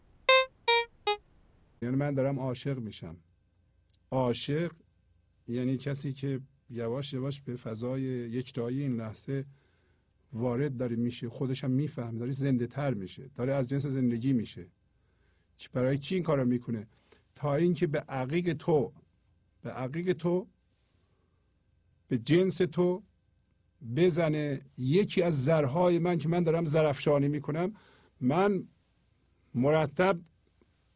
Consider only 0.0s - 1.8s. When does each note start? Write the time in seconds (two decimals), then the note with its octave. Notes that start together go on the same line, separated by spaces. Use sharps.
0.29 C5
0.68 A#4
1.07 G#4